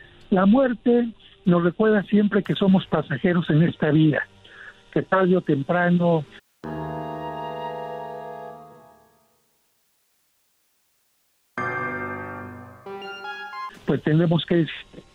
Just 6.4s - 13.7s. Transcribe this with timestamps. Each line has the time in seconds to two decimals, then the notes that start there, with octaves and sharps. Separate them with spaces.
6.64 D#2 A3 A#3 G#4 B4 A#5
11.57 G1 B2 D6 G6 A6 C7
12.86 G3
13.02 F6
13.24 G#5
13.53 C6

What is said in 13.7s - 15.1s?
pues tenemos que